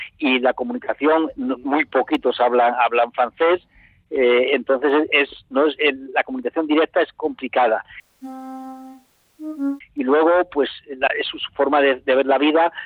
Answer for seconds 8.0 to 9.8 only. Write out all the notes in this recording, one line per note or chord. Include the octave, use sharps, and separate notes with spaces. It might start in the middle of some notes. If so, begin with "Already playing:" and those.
C4
D#4
C#4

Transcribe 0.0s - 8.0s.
y la comunicación muy poquitos hablan hablan francés Eh, entonces es, no es, la comunicación directa es complicada.